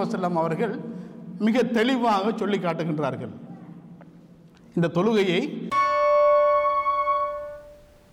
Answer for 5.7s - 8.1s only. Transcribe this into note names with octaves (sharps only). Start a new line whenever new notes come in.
D4 C#6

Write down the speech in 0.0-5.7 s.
வசல்லம் அவர்கள் மிக தெளிவாக சொல்லி காட்டுகின்றார்கள். இந்த தொழுகையை